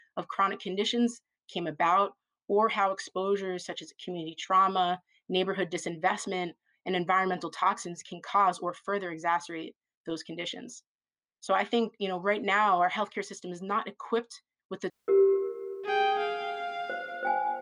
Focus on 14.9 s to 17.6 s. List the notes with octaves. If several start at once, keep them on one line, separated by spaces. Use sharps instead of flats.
G4 A#4
G#4 G5
F5
C5
C5 G5 G#5